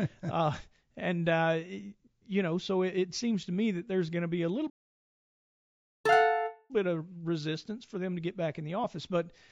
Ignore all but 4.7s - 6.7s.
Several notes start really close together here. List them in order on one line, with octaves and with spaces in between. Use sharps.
A4 F5 F#5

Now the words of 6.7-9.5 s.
bit of resistance for them to get back in the office. But